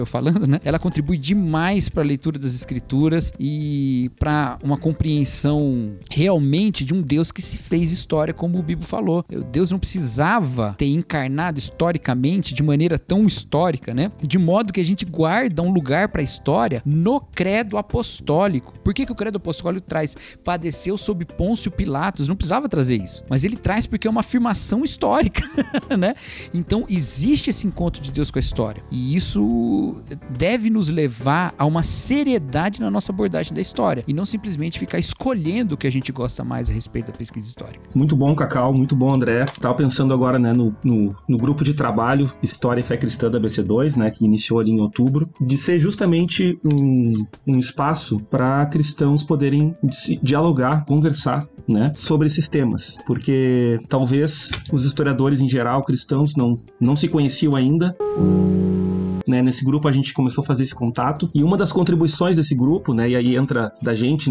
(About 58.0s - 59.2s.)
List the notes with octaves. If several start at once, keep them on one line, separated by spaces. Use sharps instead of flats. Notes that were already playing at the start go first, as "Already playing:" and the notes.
Already playing: G#4
F#2 D#3 F#3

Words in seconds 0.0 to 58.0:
falando, né? Ela contribui contribui demais para a leitura das escrituras e para uma compreensão realmente mente de um Deus que se fez história, como o Bibo falou. Deus não precisava ter encarnado historicamente de maneira tão histórica, né? De modo que a gente guarda um lugar para a história no credo apostólico. Por que, que o credo apostólico traz padeceu sob Pôncio Pilatos? Não precisava trazer isso, mas ele traz porque é uma afirmação histórica, né? Então existe esse encontro de Deus com a história e isso deve nos levar a uma seriedade na nossa abordagem da história e não simplesmente ficar escolhendo o que a gente gosta mais a respeito da pesquisa histórica. Muito bom, Cacau, muito bom, André. Tava pensando agora, né, no, no, no grupo de trabalho História e Fé Cristã da BC2, né, que iniciou ali em outubro, de ser justamente um, um espaço para cristãos poderem dialogar, conversar, né, sobre esses temas, porque talvez os historiadores em geral, cristãos, não, não se conheciam ainda,